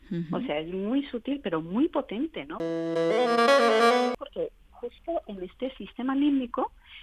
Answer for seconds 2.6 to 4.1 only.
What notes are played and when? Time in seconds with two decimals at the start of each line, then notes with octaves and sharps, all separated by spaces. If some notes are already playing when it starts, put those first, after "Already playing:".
Already playing: E3
2.95 E3
3.11 A3
3.19 B3
3.26 A#3
3.37 A#3
3.48 C#4
3.59 A#3
3.70 A3
3.80 A#3
3.91 B3